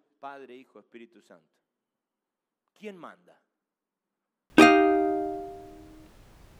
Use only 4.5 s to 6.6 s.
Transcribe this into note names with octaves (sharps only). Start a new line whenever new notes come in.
D#4 G4 D#5 F5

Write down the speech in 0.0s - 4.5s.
Padre, Hijo, Espíritu Santo, ¿quién manda?